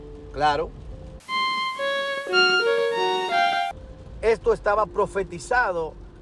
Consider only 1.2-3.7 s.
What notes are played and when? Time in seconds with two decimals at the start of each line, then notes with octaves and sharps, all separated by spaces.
1.30 C6
1.78 C#5
2.30 F#4 F6
2.63 A#4 C#5
2.93 F#4 A#5
3.31 F5 G5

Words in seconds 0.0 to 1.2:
Claro.